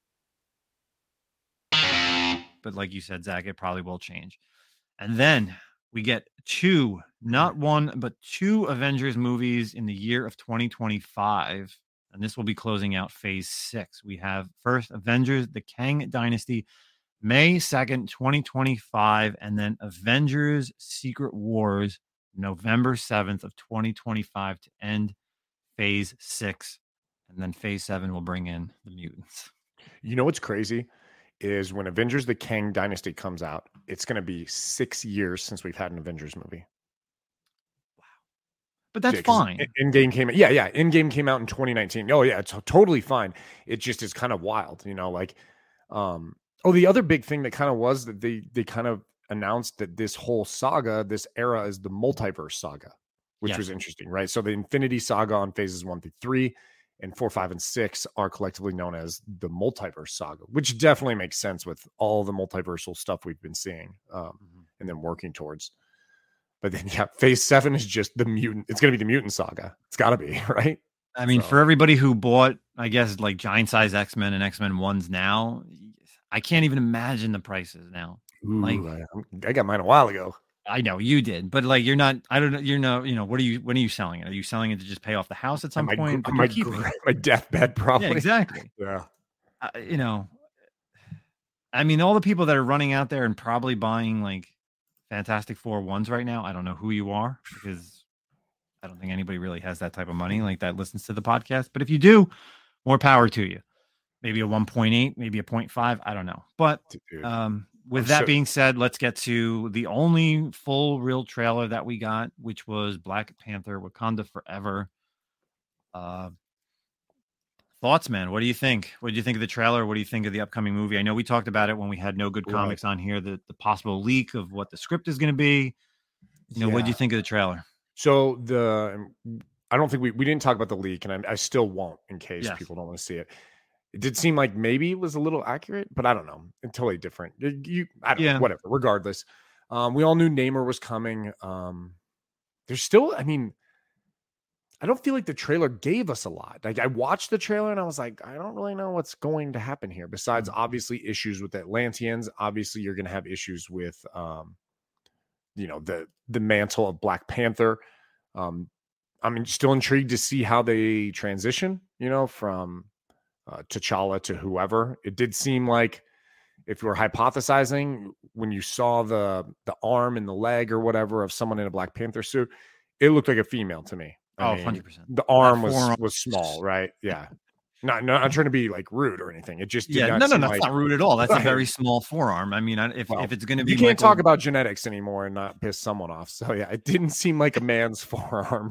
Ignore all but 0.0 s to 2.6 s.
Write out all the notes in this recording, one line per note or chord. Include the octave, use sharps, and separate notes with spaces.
D#3
F#2
F2